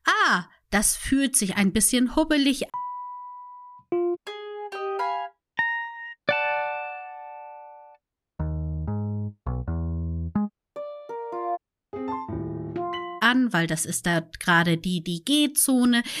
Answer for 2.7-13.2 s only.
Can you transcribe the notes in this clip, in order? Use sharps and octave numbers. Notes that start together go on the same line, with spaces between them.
B5
F4
G#4
G4 D#5
F5 G#5 B5
A#5
D5 F#5 A5
D#2
G#2
B1
E2
G#3
D5
A#4
F4
C4 G#4
A5 C6
D#1 A2
F4
B6 F#7